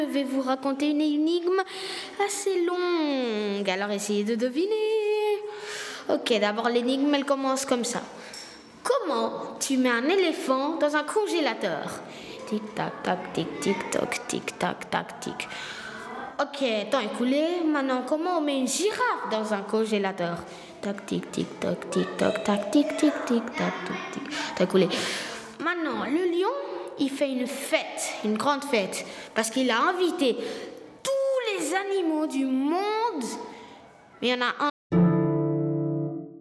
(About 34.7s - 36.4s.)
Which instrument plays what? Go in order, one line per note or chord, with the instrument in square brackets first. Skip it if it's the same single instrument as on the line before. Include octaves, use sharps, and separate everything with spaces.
[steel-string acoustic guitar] D3 F3 E4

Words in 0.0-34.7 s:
vais vous raconter une énigme assez longue. Alors essayez de deviner. Ok, d'abord l'énigme elle commence comme ça. Comment tu mets un éléphant dans un congélateur? Tic tac tac tic tic toc tic tac tac tic. Ok, temps écoulé. Maintenant, comment on met une girafe dans un congélateur? Tac tic tic toc tic toc tac tic tic tic tac tic tic. Temps écoulé. Maintenant, le lion, il fait une fête, une grande fête, parce qu'il a invité tous les animaux du monde. Mais il y en a